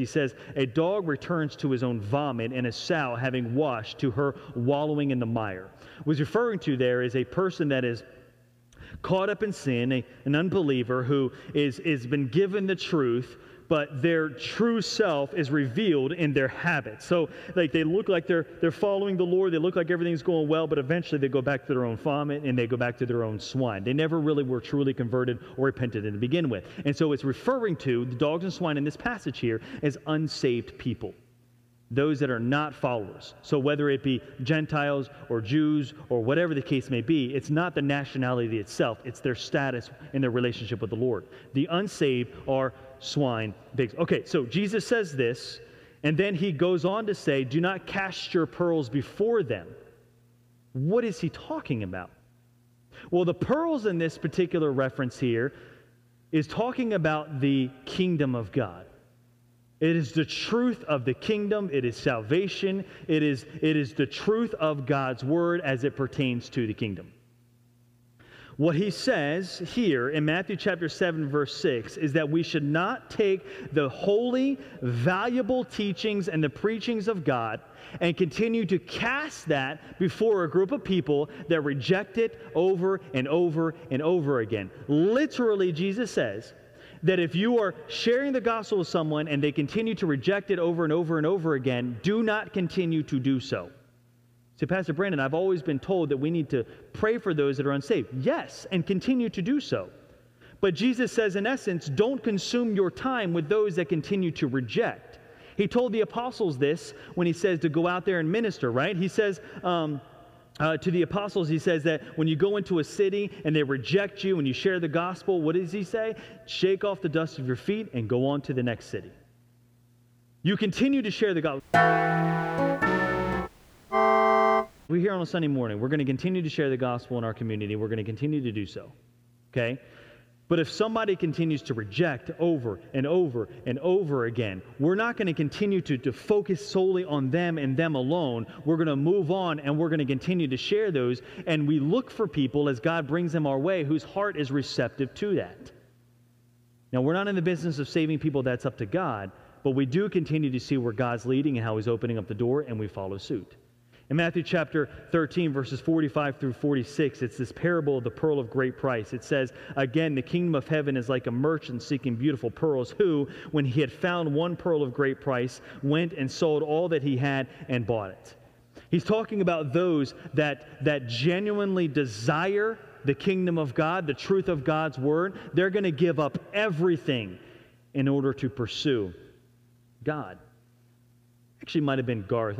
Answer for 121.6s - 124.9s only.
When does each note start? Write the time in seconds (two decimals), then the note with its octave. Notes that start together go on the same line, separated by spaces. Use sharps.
121.74 E3 F#4 A4 B4 F5 G5
122.58 C#4
122.82 C2 F#3 D#4 A4 A5
123.32 F2
123.92 A3 G4 C6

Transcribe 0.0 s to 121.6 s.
He says a dog returns to his own vomit and a sow having washed to her wallowing in the mire. What he's referring to there is a person that is caught up in sin a, an unbeliever who is, is been given the truth but their true self is revealed in their habits. So, like, they look like they're, they're following the Lord, they look like everything's going well, but eventually they go back to their own vomit and they go back to their own swine. They never really were truly converted or repented to begin with. And so, it's referring to the dogs and swine in this passage here as unsaved people those that are not followers. So, whether it be Gentiles or Jews or whatever the case may be, it's not the nationality itself, it's their status in their relationship with the Lord. The unsaved are swine, pigs. Okay, so Jesus says this, and then he goes on to say, Do not cast your pearls before them. What is he talking about? Well, the pearls in this particular reference here is talking about the kingdom of God. It is the truth of the kingdom. It is salvation. It is, it is the truth of God's word as it pertains to the kingdom. What he says here in Matthew chapter 7, verse 6, is that we should not take the holy, valuable teachings and the preachings of God and continue to cast that before a group of people that reject it over and over and over again. Literally, Jesus says, that if you are sharing the gospel with someone and they continue to reject it over and over and over again, do not continue to do so. Pastor Brandon, I've always been told that we need to pray for those that are unsaved. Yes, and continue to do so. But Jesus says, in essence, don't consume your time with those that continue to reject. He told the apostles this when he says to go out there and minister, right? He says, um, uh, to the apostles, he says that when you go into a city and they reject you and you share the gospel, what does he say? Shake off the dust of your feet and go on to the next city. You continue to share the gospel.